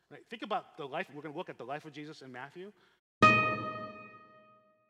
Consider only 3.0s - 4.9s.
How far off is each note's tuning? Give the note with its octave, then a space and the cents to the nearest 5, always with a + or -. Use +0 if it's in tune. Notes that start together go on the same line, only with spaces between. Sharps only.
D#5 +5